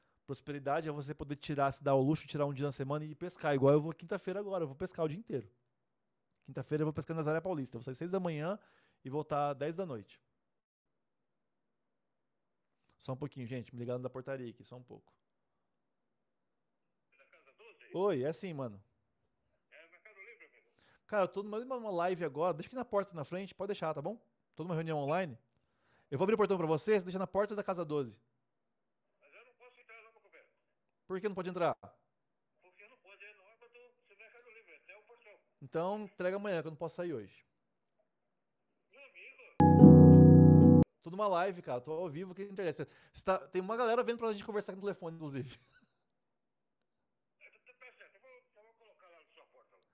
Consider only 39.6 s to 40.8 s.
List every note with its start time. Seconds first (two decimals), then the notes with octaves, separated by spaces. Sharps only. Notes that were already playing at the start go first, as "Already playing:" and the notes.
Already playing: F#2 D#3 B3 G#5
39.79 F#2 D#3 B3
40.61 D#3 B3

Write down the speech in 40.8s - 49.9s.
Tô numa live, cara, tô ao vivo, que interessa. Tá, tem uma galera vendo pra gente conversar aqui no telefone, inclusive. É, tá, tá certo, eu vou, eu vou colocar lá na sua porta.